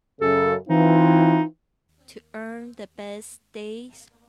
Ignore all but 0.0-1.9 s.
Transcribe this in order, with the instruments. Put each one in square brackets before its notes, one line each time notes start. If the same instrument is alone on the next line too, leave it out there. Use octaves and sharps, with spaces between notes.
[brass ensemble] F#2 C#3 [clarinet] A4
[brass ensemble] E3 C4 F4 [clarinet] D#4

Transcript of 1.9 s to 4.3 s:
to earn the best days.